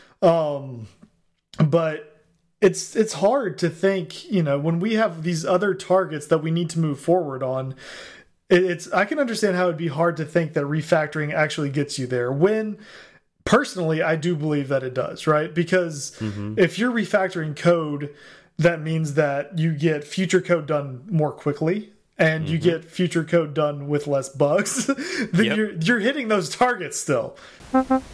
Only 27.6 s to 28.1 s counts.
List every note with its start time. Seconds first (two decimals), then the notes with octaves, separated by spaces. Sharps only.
27.74 C4
27.90 C4